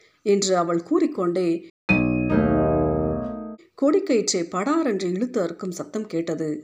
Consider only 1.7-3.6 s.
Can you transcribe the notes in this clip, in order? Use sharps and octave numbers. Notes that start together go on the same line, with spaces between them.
B1 D#7
D#2 A3 A#3 D#4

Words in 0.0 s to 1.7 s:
என்று அவள் கூறிக்கொண்டே